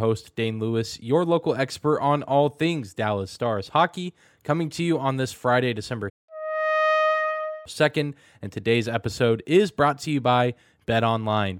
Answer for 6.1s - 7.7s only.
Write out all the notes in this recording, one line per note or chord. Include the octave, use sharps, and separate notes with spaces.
D#5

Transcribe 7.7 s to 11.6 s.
2nd. And today's episode is brought to you by Bet Online.